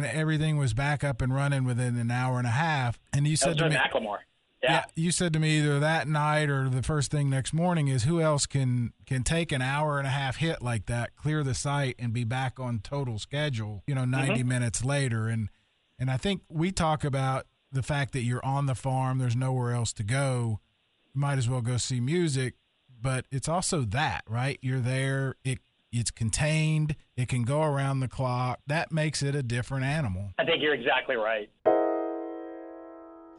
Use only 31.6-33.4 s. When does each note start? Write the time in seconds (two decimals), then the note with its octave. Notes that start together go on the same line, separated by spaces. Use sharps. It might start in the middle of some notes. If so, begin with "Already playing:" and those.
31.65 E4 G#4 A#4 C5 D#5 F#5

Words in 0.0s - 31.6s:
everything was back up and running within an hour and a half. And you That was said to during me, Macklemore. Yeah, Yeah. you said to me either that night or the first thing next morning is who else can can take an hour and a half hit like that, clear the site, and be back on total schedule. You know, 90 mm-hmm. minutes later, and and I think we talk about the fact that you're on the farm. There's nowhere else to go. You might as well go see music, but it's also that right. You're there. It it's contained. It can go around the clock. That makes it a different animal. I think you're exactly right.